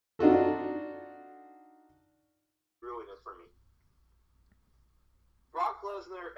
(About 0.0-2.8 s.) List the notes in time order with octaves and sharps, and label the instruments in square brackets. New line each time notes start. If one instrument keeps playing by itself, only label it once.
[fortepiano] D4 D#4 F4 F#4 A4